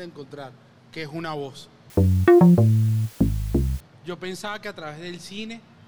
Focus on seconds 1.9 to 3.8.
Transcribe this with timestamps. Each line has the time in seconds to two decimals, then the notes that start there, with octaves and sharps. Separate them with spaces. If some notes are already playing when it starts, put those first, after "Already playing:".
1.97 F#2
2.28 F4
2.41 F3
2.58 A2
3.21 G#1
3.55 C2